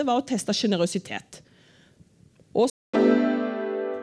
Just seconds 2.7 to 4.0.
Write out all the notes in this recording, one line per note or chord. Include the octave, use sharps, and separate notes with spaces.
A3 B3 D4 G4 E5